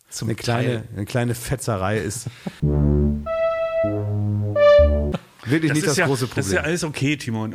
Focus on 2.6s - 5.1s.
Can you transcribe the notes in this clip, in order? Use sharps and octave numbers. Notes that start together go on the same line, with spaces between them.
D2
E5
G#2
D5
D2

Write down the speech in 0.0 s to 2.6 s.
Eine kleine, eine kleine Fetzerei ist